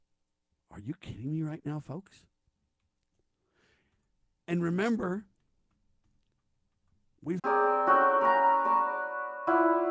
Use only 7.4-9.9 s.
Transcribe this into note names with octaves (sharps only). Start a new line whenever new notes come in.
C4 G#4 A#4 D5
C#4 F#4 A4 G5
A#4 B4 G#5 A#5
B4 D5 A5
E4 F4 D5 F#5